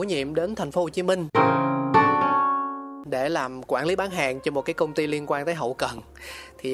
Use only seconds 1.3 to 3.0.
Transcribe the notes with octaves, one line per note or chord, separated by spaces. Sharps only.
C#3 E3 C4 A#4
D4 F#4 A4
C#4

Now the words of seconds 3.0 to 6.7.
để làm quản lý bán hàng cho một cái công ty liên quan tới hậu cần. Thì